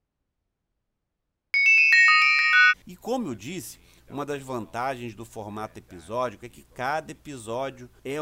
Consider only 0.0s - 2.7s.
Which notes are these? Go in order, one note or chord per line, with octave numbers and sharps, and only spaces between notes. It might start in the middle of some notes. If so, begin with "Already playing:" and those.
C#7
E7
D#7
A#6
D#6
D7
A#6
F#6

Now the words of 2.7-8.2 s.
E como eu disse, uma das vantagens do formato episódico é que cada episódio é